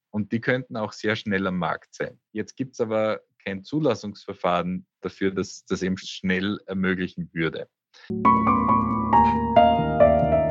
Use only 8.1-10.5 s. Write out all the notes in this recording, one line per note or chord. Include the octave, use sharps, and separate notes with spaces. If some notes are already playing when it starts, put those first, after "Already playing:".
Already playing: A2 F#3
A2 B5 C#6
B3 C6 D6
A2 B5 C#6
A2
D#2 G#5 A#5
A#3
A#3 D#5 F5
D#3
D#2 D5 E5
D#3
E5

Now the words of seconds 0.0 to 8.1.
Und die könnten auch sehr schnell am Markt sein. Jetzt gibt es aber kein Zulassungsverfahren dafür, dass das eben schnell ermöglichen würde.